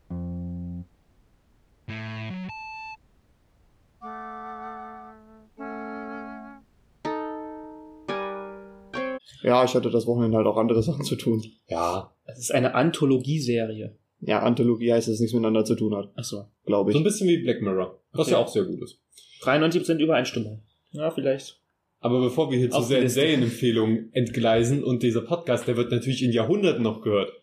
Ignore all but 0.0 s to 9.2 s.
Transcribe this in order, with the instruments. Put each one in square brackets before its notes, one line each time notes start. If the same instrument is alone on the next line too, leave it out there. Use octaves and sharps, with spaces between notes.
[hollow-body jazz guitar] F2
[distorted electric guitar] A2
F#3
A5
[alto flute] A3 [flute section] F#5 D6
[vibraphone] A3 E5 F#5 [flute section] C#4 [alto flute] A4
[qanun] D#4 A4
G3 A#4 B4 G#5
C4 C#5 G5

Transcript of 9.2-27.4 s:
Ja, ich hatte das Wochenende halt auch andere Sachen zu tun. Ja. Das ist eine Anthologieserie. Ja, Anthologie heißt, dass es nichts miteinander zu tun hat, Ach so. glaube So ich. ein bisschen wie Black Mirror. Was Okay. ja auch sehr gut ist. 93% Übereinstimmung. Ja, vielleicht. Aber bevor wir hier zu Auf sehr. Serienempfehlungen entgleisen und dieser Podcast, der wird natürlich in Jahrhunderten noch gehört.